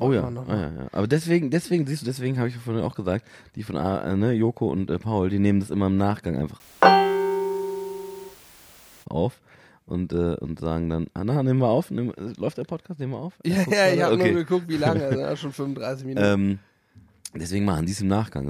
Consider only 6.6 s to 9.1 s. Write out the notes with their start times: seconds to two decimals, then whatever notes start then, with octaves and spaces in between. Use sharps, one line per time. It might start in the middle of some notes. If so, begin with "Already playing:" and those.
6.82 F#3 G4